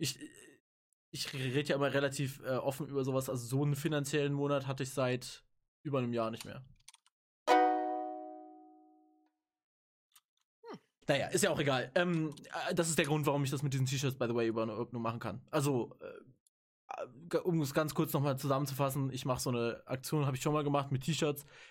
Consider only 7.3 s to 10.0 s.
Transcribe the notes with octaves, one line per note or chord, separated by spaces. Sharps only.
D#4 F#4 B4 D#5